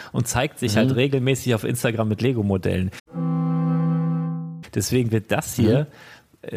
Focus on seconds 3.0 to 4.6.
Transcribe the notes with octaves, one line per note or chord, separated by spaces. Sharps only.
E3 C4